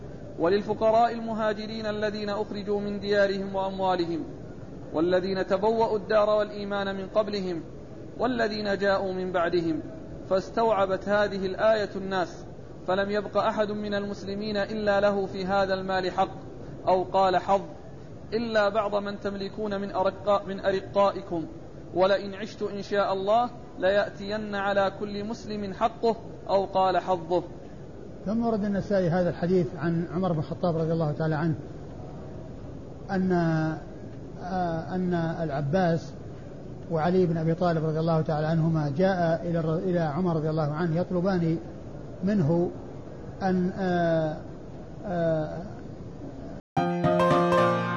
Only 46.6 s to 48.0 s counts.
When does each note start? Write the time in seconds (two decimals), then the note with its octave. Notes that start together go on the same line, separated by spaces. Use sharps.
46.77 F3 G5
47.04 F3 D#5
47.19 C5
47.30 F3 D5
47.52 C5
47.57 A#2 D5